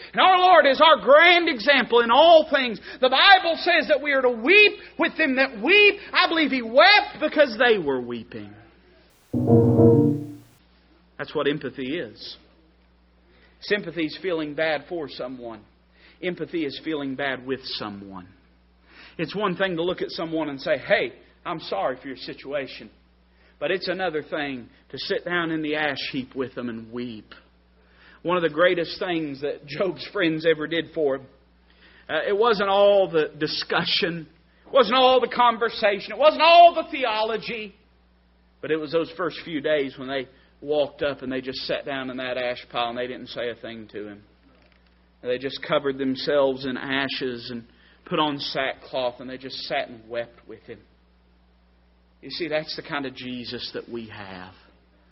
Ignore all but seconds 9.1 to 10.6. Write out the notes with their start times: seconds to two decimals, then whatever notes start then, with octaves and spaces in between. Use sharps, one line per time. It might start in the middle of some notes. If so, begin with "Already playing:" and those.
9.33 B1
9.47 A#2 A#3 E4
9.63 B1
9.77 A#2 A#3 E4
9.92 D3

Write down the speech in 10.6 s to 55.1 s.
That's what empathy is. Sympathy is feeling bad for someone. Empathy is feeling bad with someone. It's one thing to look at someone and say, hey, I'm sorry for your situation. But it's another thing to sit down in the ash heap with them and weep. One of the greatest things that Job's friends ever did for him, uh, it wasn't all the discussion, it wasn't all the conversation, it wasn't all the theology, but it was those first few days when they walked up and they just sat down in that ash pile and they didn't say a thing to him. They just covered themselves in ashes and put on sackcloth and they just sat and wept with him. You see, that's the kind of Jesus that we have.